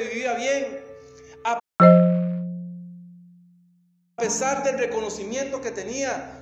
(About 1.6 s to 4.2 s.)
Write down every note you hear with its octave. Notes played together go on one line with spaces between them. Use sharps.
F3 C5 D#5